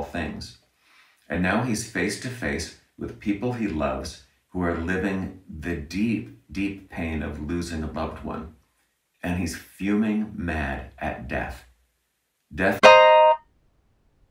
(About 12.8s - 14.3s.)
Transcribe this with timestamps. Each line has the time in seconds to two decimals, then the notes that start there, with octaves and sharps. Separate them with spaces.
12.83 C5 D#5 A#5 D#6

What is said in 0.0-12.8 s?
things. And now he's face to face with people he loves who are living the deep, deep pain of losing a loved one. And he's fuming mad at death. Death